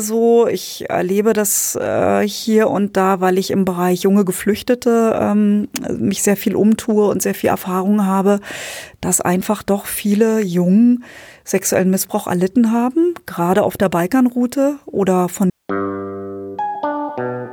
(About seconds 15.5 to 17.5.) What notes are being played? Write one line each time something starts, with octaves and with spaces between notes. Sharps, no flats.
G2
G#5
D4
B2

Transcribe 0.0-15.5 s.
so, ich erlebe das äh, hier und da, weil ich im Bereich junge Geflüchtete ähm, mich sehr viel umtue und sehr viel Erfahrung habe, dass einfach doch viele Jungen sexuellen Missbrauch erlitten haben, gerade auf der Balkanroute oder von